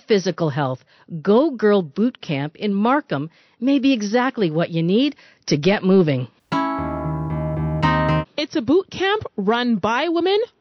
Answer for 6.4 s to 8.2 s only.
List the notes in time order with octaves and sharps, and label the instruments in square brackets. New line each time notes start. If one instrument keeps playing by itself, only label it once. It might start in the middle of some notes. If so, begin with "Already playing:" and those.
[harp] A3 [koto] C#4 E4
[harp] D#2
D#3
D#2
D#2
[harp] D#2 [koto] C4 D#4
[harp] D#3 [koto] C4